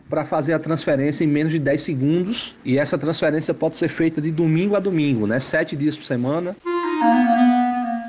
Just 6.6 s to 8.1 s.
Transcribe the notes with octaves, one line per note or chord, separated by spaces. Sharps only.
F4
D#4
A#3
B3
A#3
B3
B3
A#3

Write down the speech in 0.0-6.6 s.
para fazer a transferência em menos de 10 segundos. E essa transferência pode ser feita de domingo a domingo, né, 7 dias por semana.